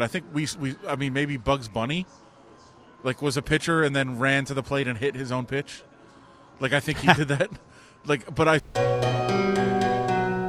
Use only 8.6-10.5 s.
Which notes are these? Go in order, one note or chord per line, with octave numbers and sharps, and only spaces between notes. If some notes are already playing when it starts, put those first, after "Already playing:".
B2 C#5
B2 D#5
G3
B2
B2
F#3